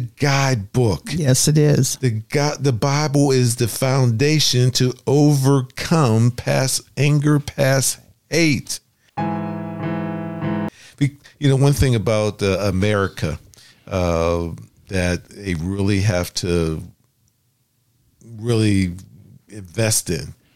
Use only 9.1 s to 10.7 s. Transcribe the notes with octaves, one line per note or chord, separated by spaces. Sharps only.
G#2 E3 G#5
G#2 E3
G#2 E3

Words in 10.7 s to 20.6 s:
You know, one thing about uh, America uh, that they really have to really invest in